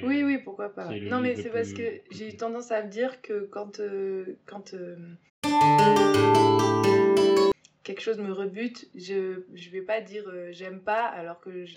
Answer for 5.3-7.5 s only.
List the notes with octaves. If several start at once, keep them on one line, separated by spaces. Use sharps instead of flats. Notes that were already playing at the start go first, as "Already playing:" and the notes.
D4
D3
G#3
G4
A2
E4
G4
G3
E4
C#5